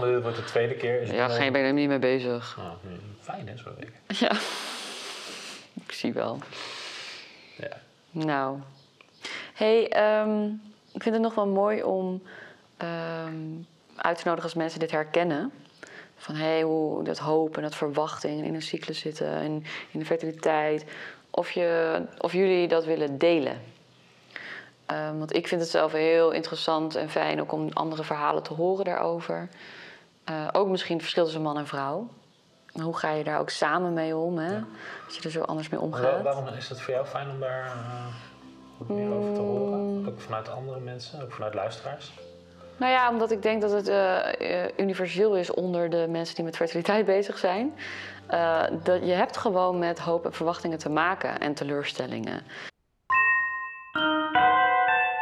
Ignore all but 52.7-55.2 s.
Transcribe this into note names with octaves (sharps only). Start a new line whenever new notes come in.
C6 A#6 E7
D#4 F6 G7
B4 C5 F#5
A5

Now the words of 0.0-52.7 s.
Dit wordt de tweede keer. Is Ja, geen ben er niet mee bezig. Fijn hè, zo weken. Ja. Ik zie wel. Ja. Nou. hey, ehm, ik vind het nog wel mooi om ehm, uit te nodigen als mensen dit herkennen. Van hey, hoe dat hoop en dat verwachting in een cyclus zitten en in de fertiliteit. Of, je, of jullie dat willen delen. Ehm, want ik vind het zelf heel interessant en fijn ook om andere verhalen te horen daarover. Uh, ook misschien het verschil tussen man en vrouw. Hoe ga je daar ook samen mee om, hè? Als je er zo anders mee omgaat. waarom is het voor jou fijn om daar uh, meer over te horen? Mm. Ook vanuit andere mensen, ook vanuit luisteraars? Nou ja, omdat ik denk dat het uh, universeel is onder de mensen die met fertiliteit bezig zijn. Uh, dat je hebt gewoon met hoop en verwachtingen te maken en teleurstellingen.